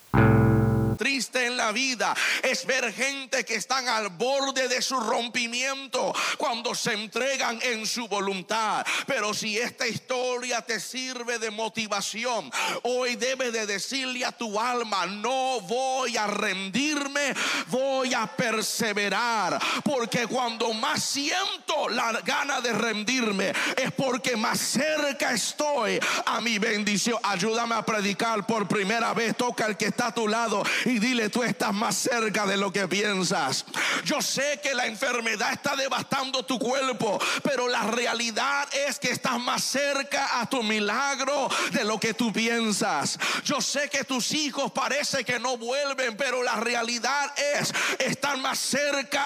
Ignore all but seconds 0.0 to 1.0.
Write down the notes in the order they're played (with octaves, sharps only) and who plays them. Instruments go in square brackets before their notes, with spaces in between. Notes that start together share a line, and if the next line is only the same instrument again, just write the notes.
[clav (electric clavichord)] C2 A2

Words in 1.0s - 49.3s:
triste en la vida es ver gente que están al borde de su rompimiento cuando se entregan en su voluntad. Pero si esta historia te sirve de motivación. Hoy debes de decirle a tu alma, no voy a rendirme, voy a perseverar. Porque cuando más siento la gana de rendirme, es porque más cerca estoy a mi bendición. Ayúdame a predicar por primera vez. Toca al que está a tu lado y dile, tú estás más cerca de lo que piensas. Yo sé que la enfermedad está devastando tu cuerpo, pero la realidad es que estás más cerca a tu milagro de lo que tú piensas. Yo sé que tus hijos parece que no vuelven, pero la realidad es estar más cerca